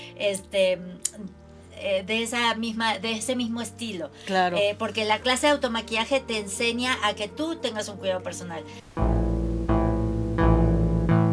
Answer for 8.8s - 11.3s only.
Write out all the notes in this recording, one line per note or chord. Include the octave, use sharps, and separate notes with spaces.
A#1 A2 E3
A#1 A2 E3
A#1 A2 E3
A2 E3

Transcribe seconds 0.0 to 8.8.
este eh, de esa misma, de ese mismo estilo. Claro. Eh, porque la clase de automaquillaje te enseña a que tú tengas un cuidado personal.